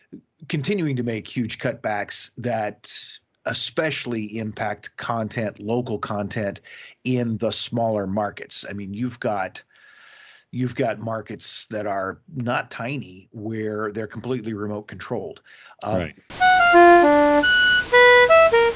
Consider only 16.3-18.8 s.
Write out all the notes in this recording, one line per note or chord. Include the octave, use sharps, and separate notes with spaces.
F#5
F5
F4
D4
F#6
B4
E5
A#4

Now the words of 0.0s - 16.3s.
continuing to make huge cutbacks that especially impact content, local content in the smaller markets. I mean, you've got you've got markets that are not tiny where they're completely remote controlled. Um, Right.